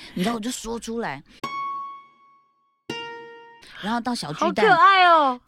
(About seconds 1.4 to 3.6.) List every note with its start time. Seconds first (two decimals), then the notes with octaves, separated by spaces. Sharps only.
1.44 C#6
2.90 A#4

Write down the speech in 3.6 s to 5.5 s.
然后到小巨蛋可，爱哦！